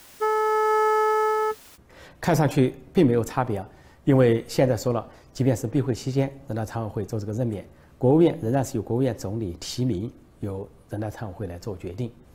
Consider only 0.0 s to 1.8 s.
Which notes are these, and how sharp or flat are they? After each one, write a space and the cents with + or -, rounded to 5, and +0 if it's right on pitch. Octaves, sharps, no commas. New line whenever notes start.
A4 -30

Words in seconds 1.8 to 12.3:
看上去并没有差别啊。因为现在说了，即便是闭会期间，人大常委会做这个任免，国务院仍然是由国务院总理提名，由人大常委会来做决定；